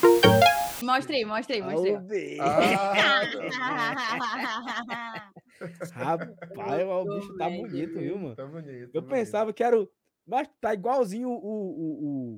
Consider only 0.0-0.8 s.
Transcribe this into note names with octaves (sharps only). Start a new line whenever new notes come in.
F4 A#4
F#2 A2 A#4 C#5 G5 G6
F5 G#5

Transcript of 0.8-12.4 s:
mostra aí, mostra aí, mostra aí. Ah, Rapaz, o bicho tá bonito, viu, mano? Tá bonito. eu bonito. pensava que era o. Mas tá igualzinho o. o, o,